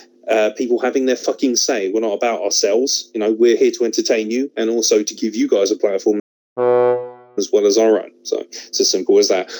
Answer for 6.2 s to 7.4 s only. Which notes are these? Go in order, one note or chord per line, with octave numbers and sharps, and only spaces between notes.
B2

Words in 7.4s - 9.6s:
as well as our own. So it's as simple as that.